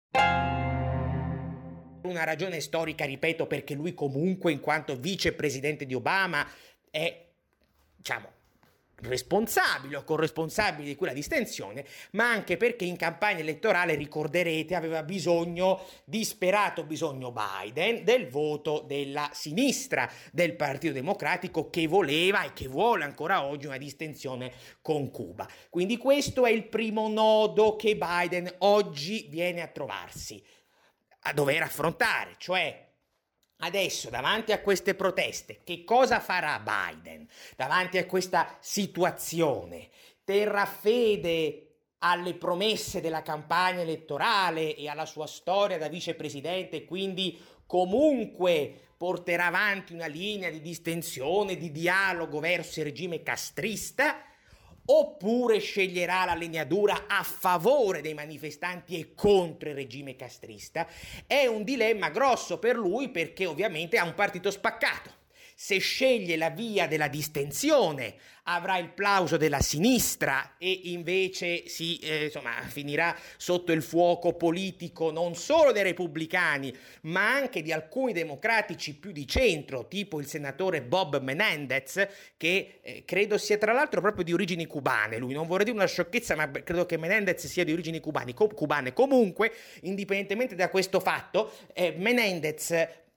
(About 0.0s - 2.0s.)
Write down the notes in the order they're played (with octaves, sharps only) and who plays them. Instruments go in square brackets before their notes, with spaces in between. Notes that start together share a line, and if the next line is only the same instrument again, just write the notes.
[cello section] E2 C3 [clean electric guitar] C5 F5 [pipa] G5 G#5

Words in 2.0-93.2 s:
una ragione storica, ripeto, perché lui comunque in quanto vicepresidente di Obama è diciamo responsabile o corresponsabile di quella distensione, ma anche perché in campagna elettorale, ricorderete, aveva bisogno, disperato bisogno Biden, del voto della sinistra del Partito Democratico che voleva e che vuole ancora oggi una distensione con Cuba. Quindi questo è il primo nodo che Biden oggi viene a trovarsi, a dover affrontare, cioè Adesso, davanti a queste proteste, che cosa farà Biden? Davanti a questa situazione? Terrà fede alle promesse della campagna elettorale e alla sua storia da vicepresidente, quindi comunque porterà avanti una linea di distensione, di dialogo verso il regime castrista? Oppure sceglierà la linea dura a favore dei manifestanti e contro il regime castrista, è un dilemma grosso per lui perché ovviamente ha un partito spaccato. Se sceglie la via della distensione, avrà il plauso della sinistra e invece si eh, insomma, finirà sotto il fuoco politico non solo dei repubblicani, ma anche di alcuni democratici più di centro, tipo il senatore Bob Menendez, che eh, credo sia tra l'altro proprio di origini cubane. Lui non vorrei dire una sciocchezza, ma credo che Menendez sia di origini cubane. Comunque, indipendentemente da questo fatto, eh, Menendez